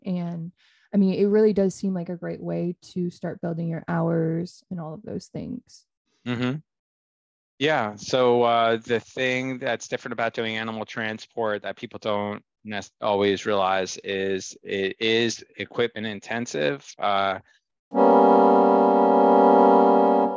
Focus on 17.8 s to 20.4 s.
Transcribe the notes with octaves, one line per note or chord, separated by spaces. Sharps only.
G3 A#3 B3 C#4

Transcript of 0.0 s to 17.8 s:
And I mean, it really does seem like a great way to start building your hours and all of those things. Mm-hmm. Yeah. So uh, the thing that's different about doing animal transport that people don't always realize is it is equipment intensive. Uh,